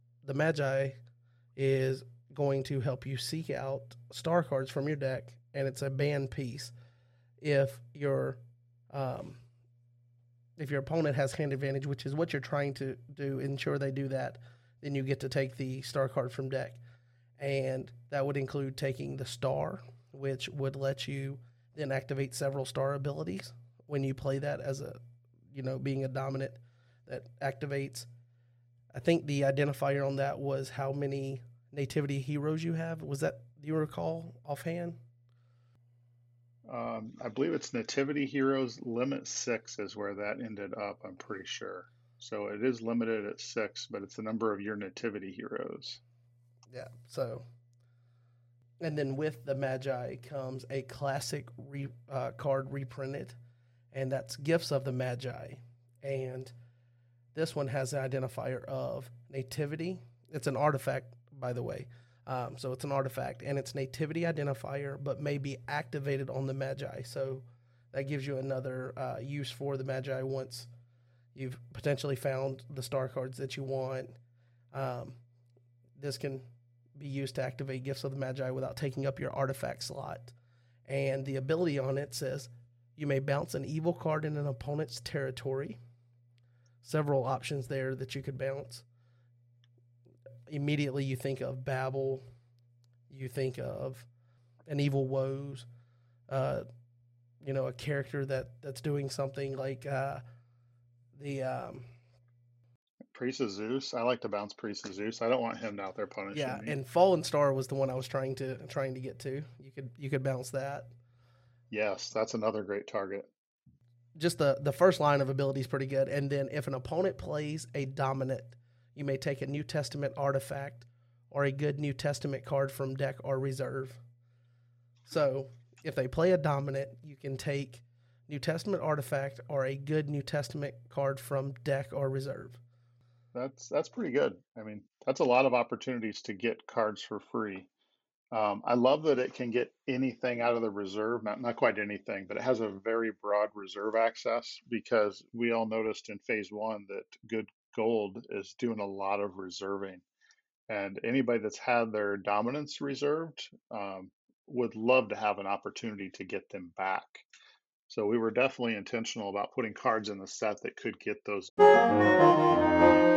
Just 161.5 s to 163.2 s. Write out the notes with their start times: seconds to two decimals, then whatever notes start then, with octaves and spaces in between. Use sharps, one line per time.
161.59 F#3 G#4
161.74 A#3
161.88 G#2
161.99 F#3 F#4
162.18 D#3 F4
162.34 D#3 F4
162.50 F2
162.60 F2 D#4
162.79 F3
162.94 F3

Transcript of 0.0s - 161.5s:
the Magi is going to help you seek out star cards from your deck, and it's a band piece. If your um, if your opponent has hand advantage, which is what you're trying to do, ensure they do that, then you get to take the star card from deck. And that would include taking the star, which would let you then activate several star abilities when you play that as a, you know, being a dominant that activates. I think the identifier on that was how many nativity heroes you have. Was that, do you recall offhand? Um, I believe it's Nativity Heroes limit six is where that ended up. I'm pretty sure. So it is limited at six, but it's the number of your Nativity Heroes. Yeah. So, and then with the Magi comes a classic re, uh, card reprinted, and that's Gifts of the Magi. And this one has an identifier of Nativity. It's an artifact, by the way. Um, so it's an artifact and it's nativity identifier, but may be activated on the Magi. So that gives you another uh, use for the Magi once you've potentially found the star cards that you want. Um, this can be used to activate Gifts of the Magi without taking up your artifact slot. And the ability on it says you may bounce an evil card in an opponent's territory. Several options there that you could bounce immediately you think of Babel, you think of an evil woes, uh, you know, a character that that's doing something like uh, the um, Priest of Zeus. I like to bounce Priest of Zeus. I don't want him out there punishing yeah, me. and Fallen Star was the one I was trying to trying to get to. You could you could bounce that. Yes, that's another great target. Just the the first line of ability is pretty good, and then if an opponent plays a dominant you may take a New Testament artifact or a good New Testament card from deck or reserve. So, if they play a dominant, you can take New Testament artifact or a good New Testament card from deck or reserve. That's that's pretty good. I mean, that's a lot of opportunities to get cards for free. Um, I love that it can get anything out of the reserve, not not quite anything, but it has a very broad reserve access because we all noticed in phase one that good Gold is doing a lot of reserving. And anybody that's had their dominance reserved um, would love to have an opportunity to get them back. So we were definitely intentional about putting cards in the set that could get those